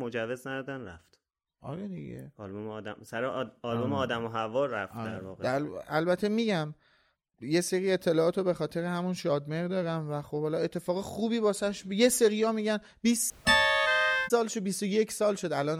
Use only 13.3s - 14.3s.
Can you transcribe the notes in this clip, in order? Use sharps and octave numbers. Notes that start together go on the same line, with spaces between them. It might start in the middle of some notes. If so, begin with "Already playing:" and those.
C#5 D#5 A5
C5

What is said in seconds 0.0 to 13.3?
مجوز ندادن رفت. آره دیگه. آلبوم آدم سر آد... آلبوم آره. آدم و هوا رفت در آره. واقع. در- البته میگم یه سری اطلاعات رو به خاطر همون شادمر دارم و خب حالا اتفاق خوبی واسش یه سری ها میگن 20